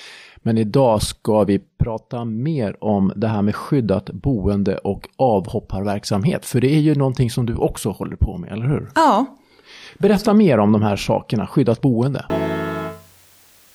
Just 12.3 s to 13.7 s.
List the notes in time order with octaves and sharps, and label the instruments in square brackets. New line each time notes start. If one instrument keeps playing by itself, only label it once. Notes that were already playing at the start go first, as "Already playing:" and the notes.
Already playing: [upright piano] F#2 E3 A3